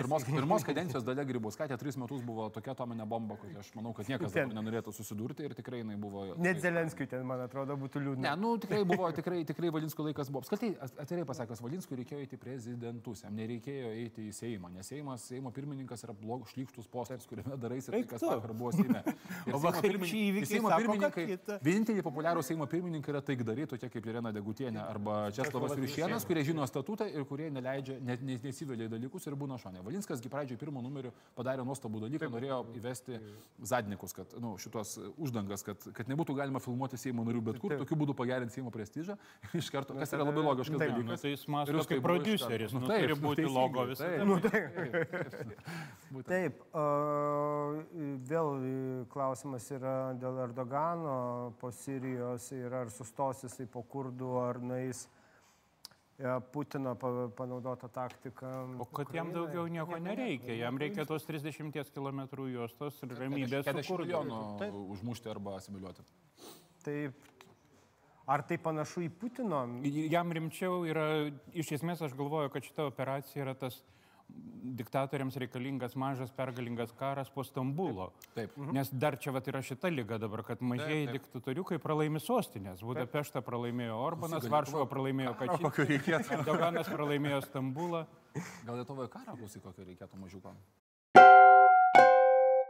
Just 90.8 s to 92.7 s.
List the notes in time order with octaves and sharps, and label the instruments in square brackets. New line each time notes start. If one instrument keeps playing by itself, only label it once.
[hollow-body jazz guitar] G4 C5 [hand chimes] F#5 F6
[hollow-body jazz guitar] C5 F#5 [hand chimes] G5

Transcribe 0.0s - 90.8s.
Pirmos, pirmos kadencijos dalia Grybauskaitė tris metus buvo tokia atominė bomba, kokia aš manau, kad niekas Ten. nenorėtų susidurti ir tikrai jinai buvo... Net Zelenskiui ten, man atrodo, būtų liūdna. Ne, nu tikrai buvo, tikrai, tikrai Valinsko laikas buvo. Apskritai, at- atvirai pasakęs, Valinskui reikėjo eiti prezidentus, jam nereikėjo eiti į Seimą, nes Seimas, Seimo pirmininkas yra blogas šlykštus postas, kuriame daraisi tai, kas vakar buvo Seime. Ir O va, Seimo kaip pirmin- šį įvykį ir Seimo pirmininkai, vieninteliai populiarūs Seimo pirmininkai yra taikdariai, tokie kaip Irena Degutienė arba Česlavas Ryšienas, kurie žino statutą ir kurie neleidžia, net ne, nesivelia dalykus ir būna šonė. Valinskas pradžioje pirmo numeriu padarė nuostabų dalyką, norėjo įvesti zadnikus, kad, nu, šitos uždangas, kad, kad nebūtų galima filmuoti Seimo narių bet kur, tokiu būdu pagerinti Seimo prestižą. Iš karto, kas yra labai logiškas Taip, Nu, dalykas. tai jis mąsto kaip karto. nu, taip, turi nu, būti logo taip. Nu, taip. Taip, vėl klausimas yra dėl Erdogano po Sirijos ir ar sustos jisai po kurdų, ar nais Putino pa- panaudotą taktiką. O kad jam daugiau nieko nereikia, jam reikia tos 30 km juostos ir ramybės 40 sukurti. milijonų užmušti arba asimiliuoti. Taip. Ar tai panašu į Putino? Jam rimčiau yra, iš esmės aš galvoju, kad šita operacija yra tas diktatoriams reikalingas mažas pergalingas karas po Stambulo. Taip. Nes dar čia vat yra šita lyga dabar, kad mažieji diktatoriukai pralaimi sostinės. Budapeštą pralaimėjo Orbanas, Varšuvą pralaimėjo Kokio Kačynas, reikėtų? Doganas pralaimėjo Stambulą. Gal Lietuvoje karą klausyk, kokio reikėtų mažiuko?